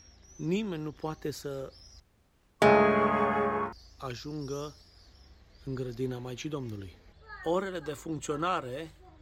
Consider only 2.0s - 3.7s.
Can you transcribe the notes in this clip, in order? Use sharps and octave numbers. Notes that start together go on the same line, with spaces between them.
C#2 G2 G#3 A3 G#4 C#5 C#6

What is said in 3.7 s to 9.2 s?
ajungă în grădina Maicii Domnului. Orele de funcționare